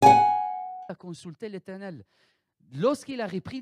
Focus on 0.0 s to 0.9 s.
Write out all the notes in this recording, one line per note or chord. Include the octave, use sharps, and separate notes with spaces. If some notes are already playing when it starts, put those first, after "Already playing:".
F#5 G#5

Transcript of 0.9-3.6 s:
a consulté l'Éternel. Lorsqu'il a repris